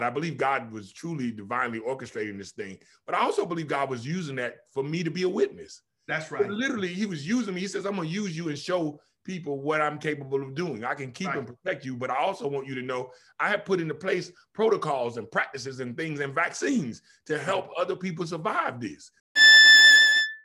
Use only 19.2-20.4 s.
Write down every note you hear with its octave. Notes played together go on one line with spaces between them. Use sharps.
A6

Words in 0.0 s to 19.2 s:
I believe God was truly divinely orchestrating this thing, but I also believe God was using that for me to be a witness. That's right. literally, He was using me. He says, "I'm going to use you and show people what I'm capable of doing. I can keep right. and protect you, but I also want you to know I have put into place protocols and practices and things and vaccines to help other people survive this.